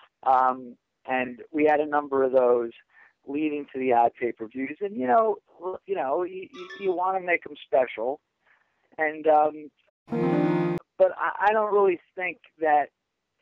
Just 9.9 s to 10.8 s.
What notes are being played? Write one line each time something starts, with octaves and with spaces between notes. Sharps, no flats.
D#3 F3 A#3
C4
D4
D#4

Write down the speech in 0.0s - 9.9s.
Um, and we had a number of those leading to the odd pay-per-views. And you know, you know, you, you want to make them special. And um,